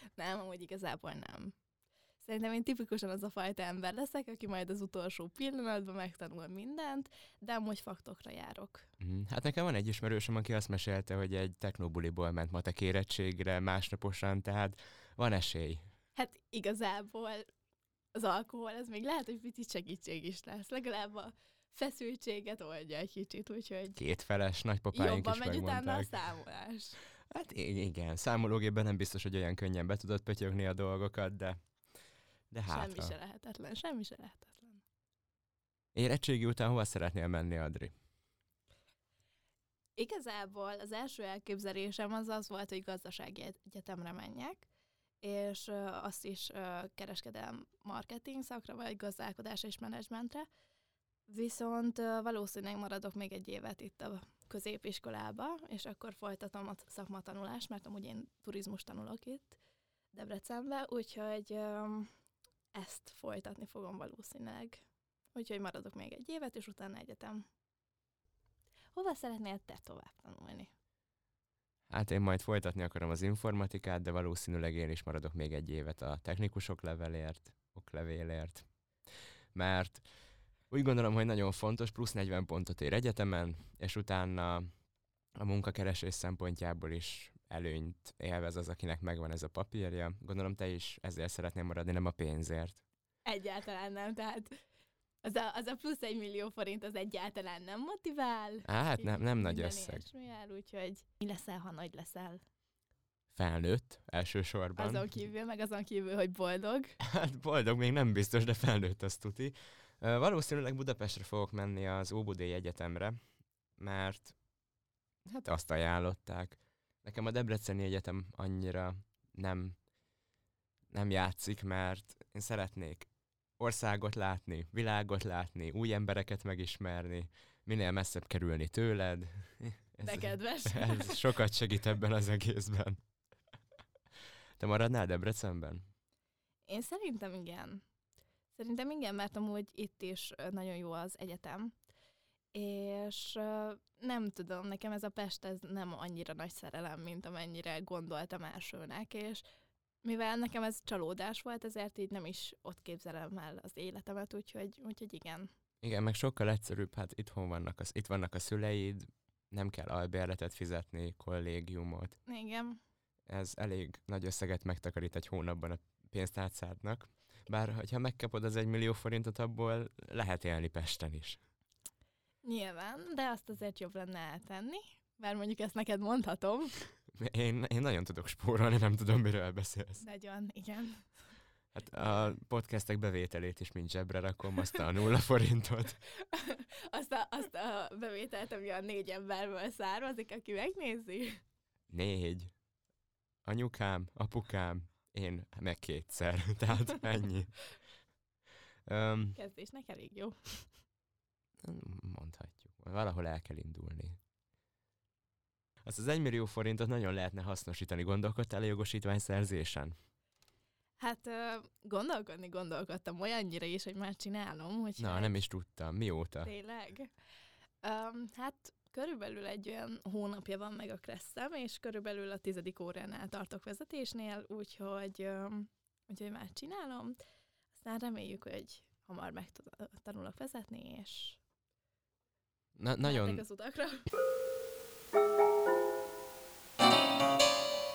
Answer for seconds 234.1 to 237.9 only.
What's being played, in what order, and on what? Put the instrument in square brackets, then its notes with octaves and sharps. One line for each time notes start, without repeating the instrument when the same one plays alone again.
[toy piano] A4 A#4 C5
E4 G#4 E5 G5 E6
G#4 E5 G5 G#5 A#5
E4 F4 C5
[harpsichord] A#2 C4 D4 E4 F#4
C#4 D#4 E4
C#3
C#5 D5 B5 C6 D#6